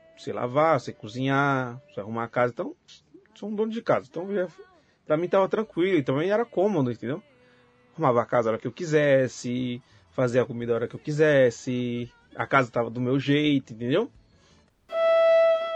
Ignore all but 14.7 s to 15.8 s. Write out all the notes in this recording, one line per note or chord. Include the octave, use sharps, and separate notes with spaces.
E5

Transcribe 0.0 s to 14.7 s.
sei lavar, sei cozinhar, sei arrumar a casa. Então, sou um dono de casa. Então, já, pra mim tava tranquilo. Então, era cômodo, entendeu? Arrumava a casa a hora que eu quisesse, fazia a comida a hora que eu quisesse. A casa tava do meu jeito, entendeu?